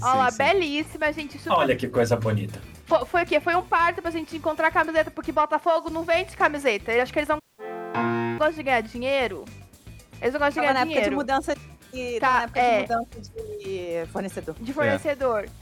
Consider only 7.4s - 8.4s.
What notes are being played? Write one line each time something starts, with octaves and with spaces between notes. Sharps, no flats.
F3 A3 C4
A#2 A#4 A#5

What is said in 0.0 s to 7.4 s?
Olha lá, sim. belíssima, gente. Super... Olha que coisa bonita. Foi, foi o quê? Foi um parto pra gente encontrar camiseta, porque Botafogo não vende camiseta. Eu acho que eles não